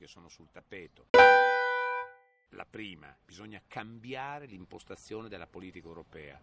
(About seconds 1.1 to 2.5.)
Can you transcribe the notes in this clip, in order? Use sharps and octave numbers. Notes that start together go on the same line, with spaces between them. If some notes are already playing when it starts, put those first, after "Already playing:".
B4 G5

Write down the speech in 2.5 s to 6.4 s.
La prima, bisogna cambiare l'impostazione della politica europea.